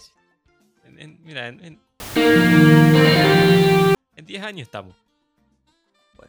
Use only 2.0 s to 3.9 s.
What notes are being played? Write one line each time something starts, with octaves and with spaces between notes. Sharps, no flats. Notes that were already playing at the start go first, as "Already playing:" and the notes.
A#3 D#4
F3
D#3
C4
D#4
F4
G4
F3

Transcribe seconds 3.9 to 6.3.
10 años estamos. Bueno.